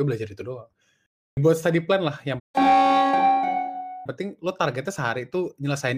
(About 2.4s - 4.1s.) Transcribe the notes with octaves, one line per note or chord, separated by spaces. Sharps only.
C#4 G5
G5
G5
F#5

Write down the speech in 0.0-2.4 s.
belajar itu doang. Buat study plan lah, yang